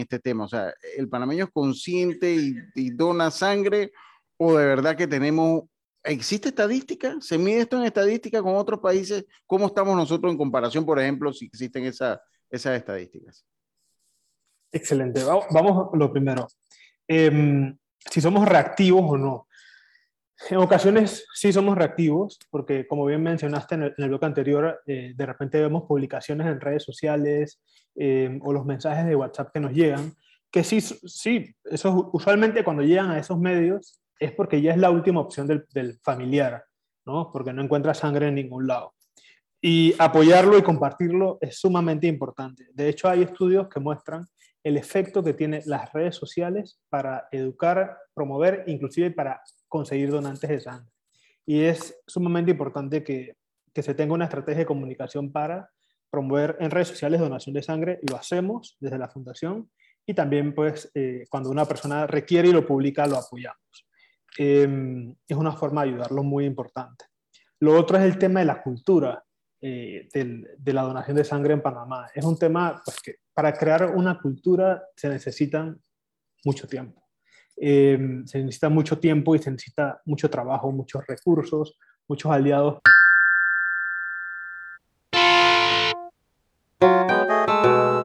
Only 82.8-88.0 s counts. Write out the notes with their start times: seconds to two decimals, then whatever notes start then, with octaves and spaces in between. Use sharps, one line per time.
82.86 F6 G6 A6
85.14 F4 A4 B4
86.82 F#3 F4
87.09 G#3 B3 G5
87.29 A3 G#4 D#5
87.48 G#3 A3 E6
87.64 B2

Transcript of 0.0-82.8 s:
este tema. O sea, ¿el panameño es consciente y, dona sangre o de verdad que tenemos... ¿Existe estadística? ¿Se mide esto en estadística con otros países? ¿Cómo estamos nosotros en comparación, por ejemplo, si existen esa- esas estadísticas? Excelente. Va- Vamos a lo primero. Em, si somos reactivos o no. En ocasiones sí somos reactivos, porque como bien mencionaste en el, bloque anterior, eh, de repente vemos publicaciones en redes sociales em, o los mensajes de WhatsApp que nos llegan, que sí, sí, eso usualmente cuando llegan a esos medios es porque ya es la última opción del, del familiar, ¿no? Porque no encuentra sangre en ningún lado. Y apoyarlo y compartirlo es sumamente importante. De hecho, hay estudios que muestran el efecto que tienen las redes sociales para educar, promover, inclusive para conseguir donantes de sangre. Y es sumamente importante que, que se tenga una estrategia de comunicación para promover en redes sociales donación de sangre. Lo hacemos desde la fundación y también pues eh, cuando una persona requiere y lo publica, lo apoyamos. Eh, es una forma de ayudarlo muy importante. Lo otro es el tema de la cultura eh, del- de la donación de sangre en Panamá. Es un tema pues, que para crear una cultura se necesitan mucho tiempo. Eh, se necesita mucho tiempo y se necesita mucho trabajo, muchos recursos, muchos aliados